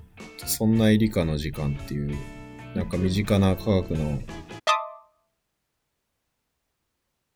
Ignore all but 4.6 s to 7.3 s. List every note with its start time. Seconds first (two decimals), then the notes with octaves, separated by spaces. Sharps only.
4.67 D#5 E5 A5 C6 D6 D#6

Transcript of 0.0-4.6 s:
そんな理科の時間っていう、なんか身近な科学の